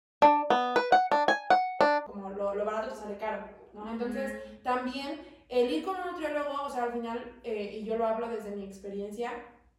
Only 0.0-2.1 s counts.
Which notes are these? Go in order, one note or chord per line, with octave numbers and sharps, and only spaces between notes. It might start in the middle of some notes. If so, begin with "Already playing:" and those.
D4
B3
B4
F#5
D4
G#5
F#5
D4